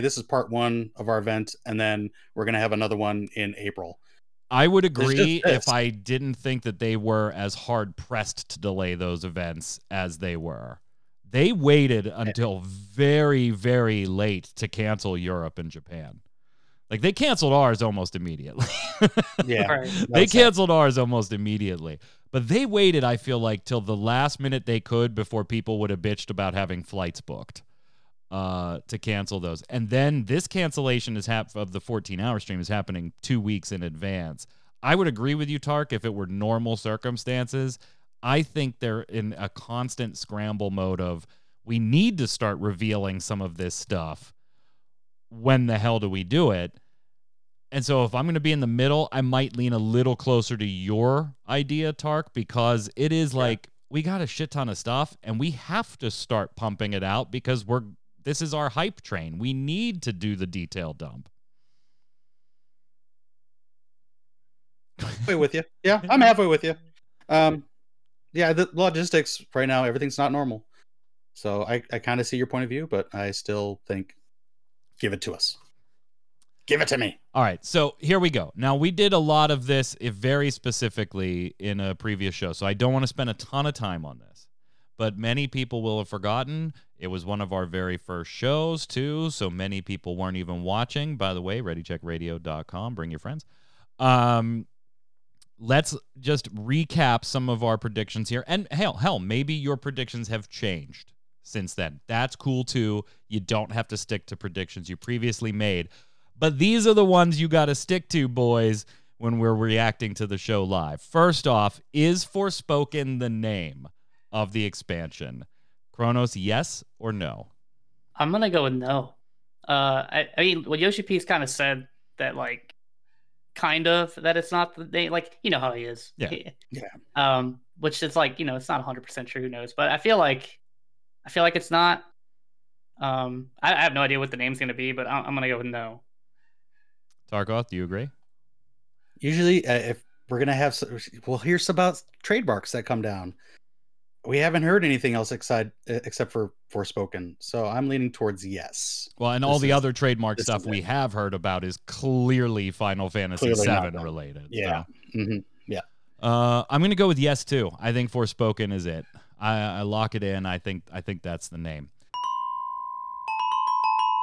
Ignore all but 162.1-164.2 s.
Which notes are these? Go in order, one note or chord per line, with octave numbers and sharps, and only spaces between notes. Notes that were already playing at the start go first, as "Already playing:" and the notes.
B5
C6
A5
B5
C6
B5
A5
B5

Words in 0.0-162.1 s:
this is part one of our event, and then we're going to have another one in April. I would agree if. I didn't think that they were as hard pressed to delay those events as they were. They waited until very, very late to cancel Europe and Japan. Like they canceled ours almost immediately. Yeah, Right. they canceled ours almost immediately. But they waited, I feel like, till the last minute they could before people would have bitched about having flights booked uh, to cancel those. And then this cancellation is hap- of the 14 hour stream is happening two weeks in advance. I would agree with you, Tark, if it were normal circumstances. I think they're in a constant scramble mode of we need to start revealing some of this stuff. When the hell do we do it? And so if I'm going to be in the middle, I might lean a little closer to your idea, Tark, because it is like we got a shit ton of stuff and we have to start pumping it out because we're this is our hype train. We need to do the detail dump. halfway with you. Yeah, I'm halfway with you. Um, yeah, the logistics right now, everything's not normal. So I, I kind of see your point of view, but I still think give it to us. Give it to me. All right, so here we go. Now we did a lot of this if very specifically in a previous show, so I don't want to spend a ton of time on this. But many people will have forgotten. It was one of our very first shows too, so many people weren't even watching. By the way, readycheckradio.com, bring your friends. Um let's just recap some of our predictions here. And hell, hell, maybe your predictions have changed since then. That's cool too. You don't have to stick to predictions you previously made. But these are the ones you got to stick to, boys, when we're reacting to the show live. First off, is Forspoken the name of the expansion? Kronos, yes or no? I'm gonna go with no. Uh, I, I mean, well, Yoshi P's kind of said that, like, kind of that it's not the name. Like, you know how he is. Yeah. Yeah. Um, which is like, you know, it's not 100 percent true. Who knows? But I feel like, I feel like it's not. Um, I, I have no idea what the name's gonna be, but I'm, I'm gonna go with no. Tarkoth, do you agree? Usually, uh, if we're gonna have, some, well, here's about trademarks that come down. We haven't heard anything else except except for Forspoken, so I'm leaning towards yes. Well, and all This the is- other trademark stuff we have heard about is clearly Final Fantasy Clearly VII related. Yeah. so. hmm Uh, I'm gonna go with yes too. I think Forspoken is it. I, I lock it in. I think I think that's the name.